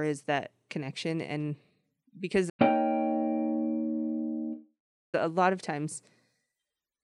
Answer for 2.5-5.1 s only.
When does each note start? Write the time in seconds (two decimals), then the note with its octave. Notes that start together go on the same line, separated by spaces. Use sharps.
2.61 A#3 D#4 A#4 C#5 D#5 G5